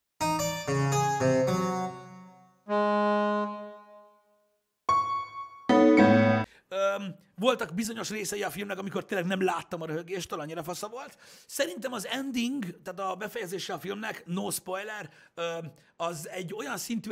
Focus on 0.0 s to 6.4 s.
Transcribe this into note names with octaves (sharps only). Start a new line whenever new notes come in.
D#4
D5
C#3
G#4
C3
F#3
G#3
C#6
B3 D#4 A4 C#5
A2 B3 C#5 C#7